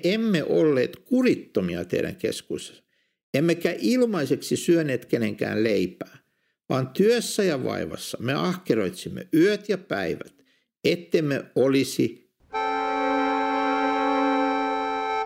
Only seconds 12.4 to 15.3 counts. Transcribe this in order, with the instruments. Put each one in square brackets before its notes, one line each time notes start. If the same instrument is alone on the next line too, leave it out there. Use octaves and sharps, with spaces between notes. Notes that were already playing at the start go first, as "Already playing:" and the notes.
[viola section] C#4 C5 [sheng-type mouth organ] A4 G5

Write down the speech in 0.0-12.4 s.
emme olleet kurittomia teidän keskuudessa, emmekä ilmaiseksi syöneet kenenkään leipää, vaan työssä ja vaivassa me ahkeroitsimme yöt ja päivät, ettemme olisi